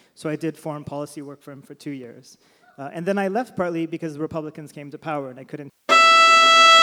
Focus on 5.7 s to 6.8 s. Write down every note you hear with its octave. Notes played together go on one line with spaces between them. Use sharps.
E5